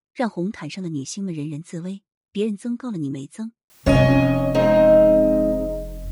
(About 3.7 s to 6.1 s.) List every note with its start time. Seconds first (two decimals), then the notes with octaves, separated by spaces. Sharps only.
3.86 F1 C#4 C#5 D#5 G#5
4.55 G#3 C4 D#4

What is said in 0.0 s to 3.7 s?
让红毯上的女星们人人自危。别人增高了，你没增，